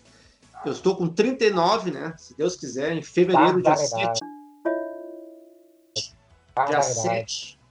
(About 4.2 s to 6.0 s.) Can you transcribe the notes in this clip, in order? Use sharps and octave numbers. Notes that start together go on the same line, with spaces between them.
D4
E4 F4 C#5 D#5 E5